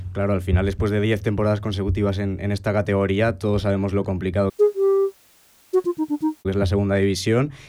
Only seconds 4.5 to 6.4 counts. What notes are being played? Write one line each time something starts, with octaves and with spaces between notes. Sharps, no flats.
G#4
G4
F#4
F4
D#4
D4
D#4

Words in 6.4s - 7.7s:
que es la segunda división